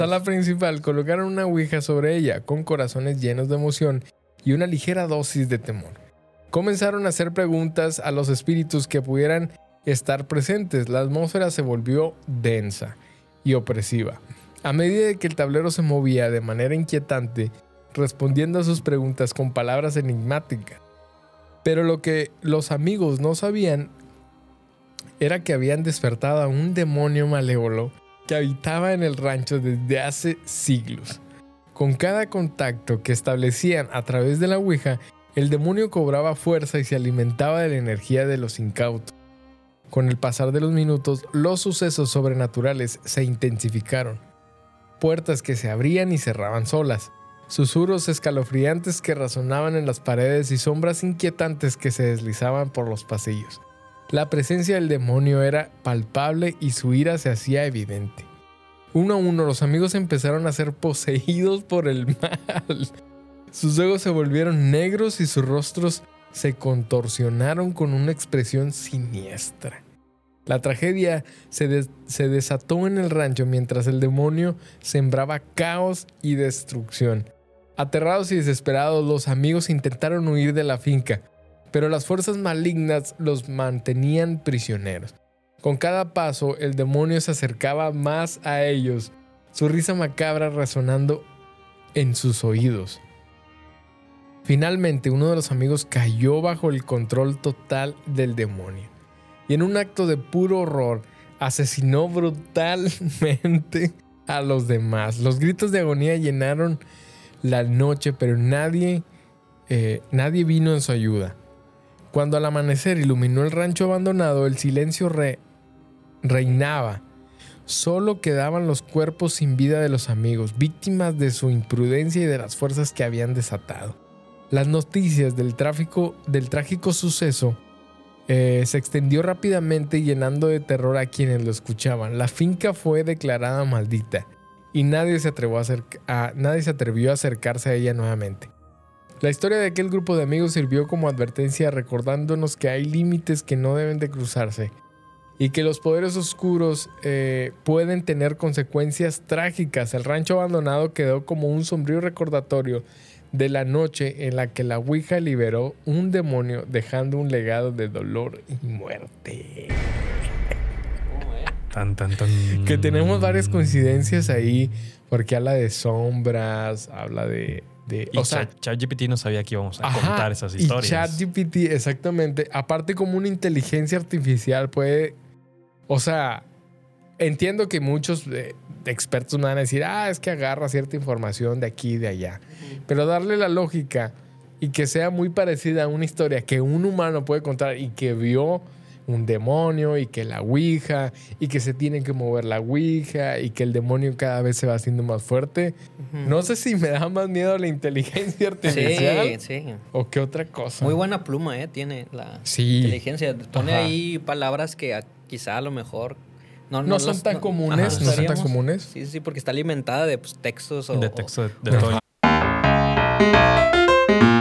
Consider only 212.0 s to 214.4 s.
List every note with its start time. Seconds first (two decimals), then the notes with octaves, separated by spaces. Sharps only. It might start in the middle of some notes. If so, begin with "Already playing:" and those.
212.23 D#2
212.41 A1
212.64 C#2
212.97 B1
213.20 G#3
213.33 B1
213.57 E5
213.73 F4
213.88 C5
214.09 G#3
214.21 A#2